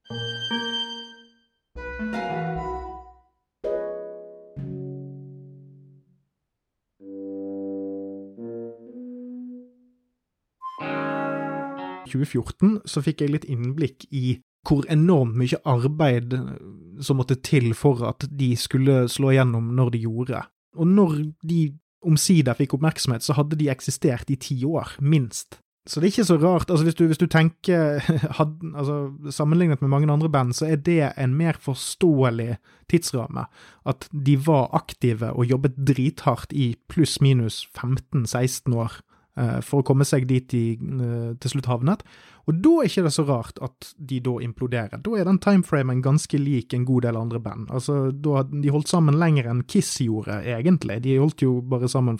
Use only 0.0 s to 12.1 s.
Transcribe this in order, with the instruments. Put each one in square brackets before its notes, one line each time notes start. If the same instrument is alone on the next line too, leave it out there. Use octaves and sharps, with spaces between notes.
[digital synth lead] A#2 [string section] G6
[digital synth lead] A#3
[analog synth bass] B1 [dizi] B4
[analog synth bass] A3
[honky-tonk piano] F#3 [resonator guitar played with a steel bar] A#4 F5 G#5
[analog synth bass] E3 [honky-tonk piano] E4 F#4
[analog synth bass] B1 [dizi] B5
[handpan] F4 G#4 B4 C#5 D#5
C#3 F#3
[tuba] G2
A#2
B3
[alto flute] C6
[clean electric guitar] D#3 F#3 G#3 [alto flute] C#4
[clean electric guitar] F#3